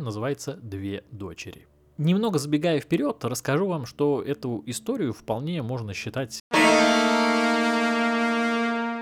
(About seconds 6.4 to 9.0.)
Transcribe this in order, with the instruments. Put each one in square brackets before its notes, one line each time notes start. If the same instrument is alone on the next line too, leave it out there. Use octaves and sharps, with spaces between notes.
[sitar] A3 D#4 [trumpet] A#3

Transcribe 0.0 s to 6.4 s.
называется «Две дочери». Немного забегая вперед, расскажу вам, что эту историю вполне можно считать